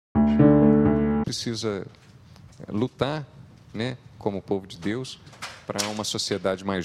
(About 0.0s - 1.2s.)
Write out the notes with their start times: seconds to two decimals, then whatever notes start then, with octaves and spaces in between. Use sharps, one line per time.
0.15 D2
0.39 D3
0.62 A3
0.85 D2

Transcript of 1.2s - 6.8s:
precisa lutar, né, como povo de Deus, para uma sociedade mais